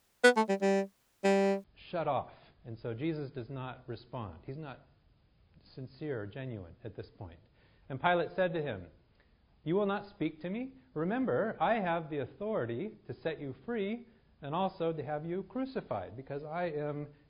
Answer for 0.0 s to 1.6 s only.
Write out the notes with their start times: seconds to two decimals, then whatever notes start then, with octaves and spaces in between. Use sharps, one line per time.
0.24 B3
0.37 A3
0.49 G3
0.62 G3
1.24 G3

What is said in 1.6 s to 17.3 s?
shut off. And so Jesus does not respond. He's not sincere or genuine at this point. And Pilate said to him, you will not speak to me? Remember, I have the authority to set you free and also to have you crucified because I am